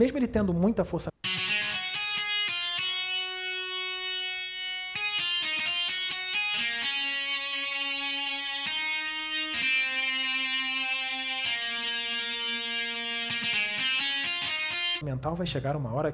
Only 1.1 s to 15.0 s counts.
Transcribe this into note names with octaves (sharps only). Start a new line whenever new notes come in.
F#3
F#3
G#3
F4
F#4
G#4
G#4
F4
F#4
G#4
F4
D#4
D#4
F4
F#4
F#4
G#4
G#3
A#3
C#4
D#4
A#3
C4
A#3
A#3
A#3
G#3
C4
C#4
F4
C#4
D#4
F4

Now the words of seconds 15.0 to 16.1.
mental, vai chegar uma hora